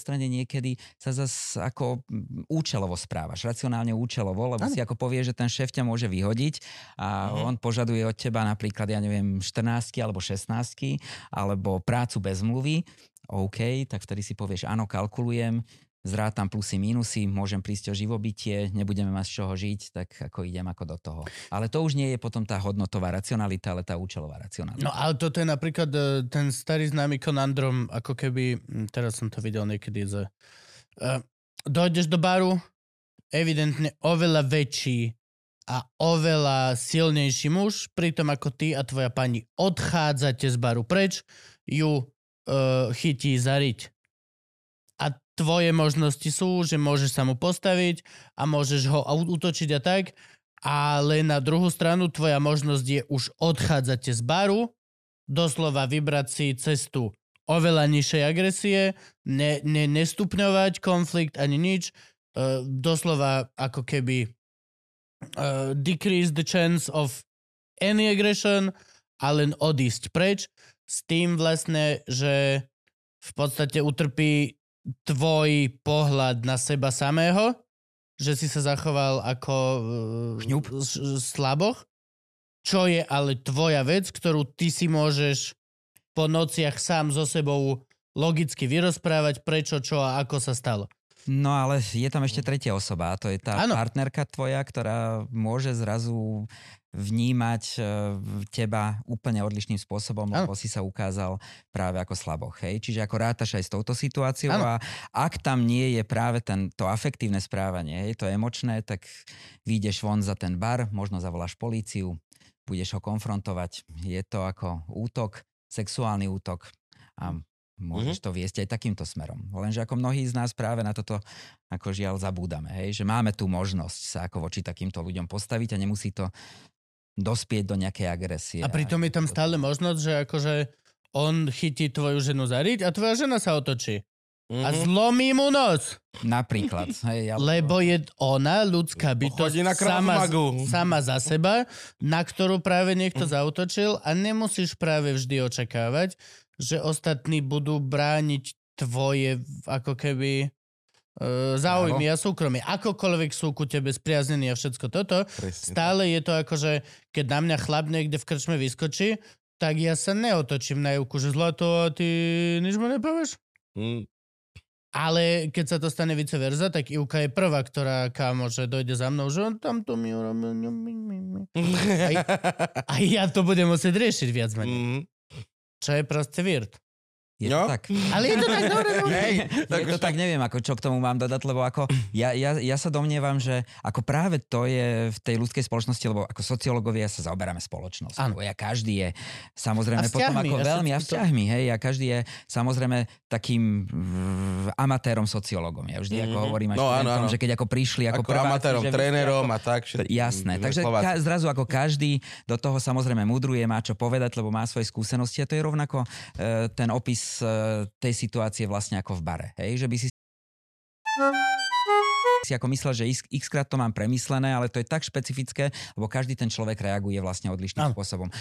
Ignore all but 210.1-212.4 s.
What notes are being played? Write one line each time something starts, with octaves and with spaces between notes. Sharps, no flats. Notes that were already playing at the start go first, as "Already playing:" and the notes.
A5
C#4
G5
G6
B5
G#4
C#6
B4